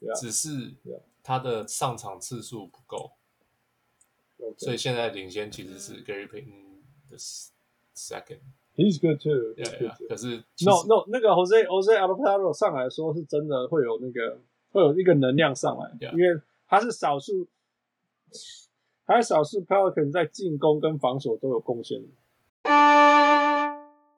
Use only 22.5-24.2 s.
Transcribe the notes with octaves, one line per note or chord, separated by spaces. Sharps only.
D4 D5